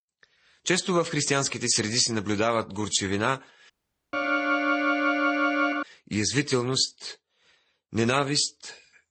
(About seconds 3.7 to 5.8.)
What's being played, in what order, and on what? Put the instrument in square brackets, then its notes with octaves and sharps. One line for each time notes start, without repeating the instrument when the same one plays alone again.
[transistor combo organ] D4 C#5 F5